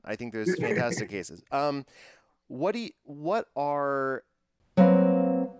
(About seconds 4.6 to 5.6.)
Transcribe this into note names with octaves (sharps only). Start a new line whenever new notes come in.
F#3 A#3 C4 B4 F5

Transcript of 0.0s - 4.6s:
I think there's fantastic cases. Um, what do you, what are